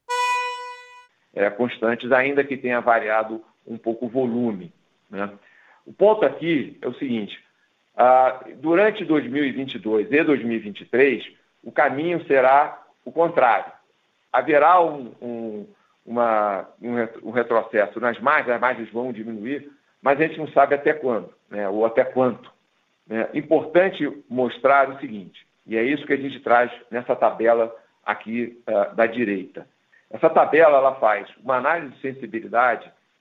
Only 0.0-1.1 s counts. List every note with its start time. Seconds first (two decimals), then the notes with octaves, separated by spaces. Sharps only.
0.10 B4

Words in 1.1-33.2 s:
é, constantes, ainda que tenha variado um pouco o volume. Né? O ponto aqui é o seguinte: durante 2022 e 2023, o caminho será o contrário. Haverá um, um, uma, um retrocesso nas margens, as margens vão diminuir, mas a gente não sabe até quando, né? ou até quanto. É importante mostrar o seguinte: e é isso que a gente traz nessa tabela aqui uh, da direita. Essa tabela ela faz uma análise de sensibilidade